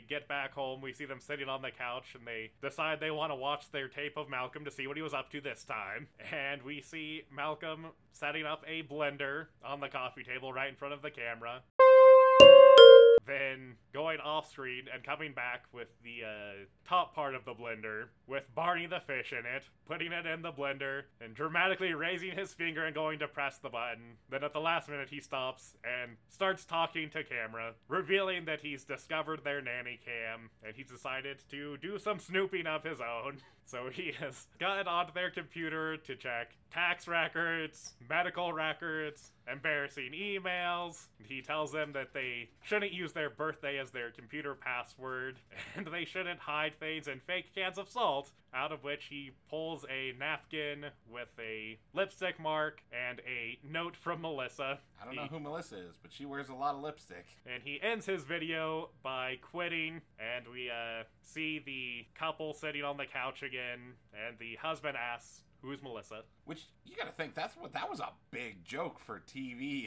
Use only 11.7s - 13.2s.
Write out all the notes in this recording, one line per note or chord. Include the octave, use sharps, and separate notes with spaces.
C5
C#5 F7
A#4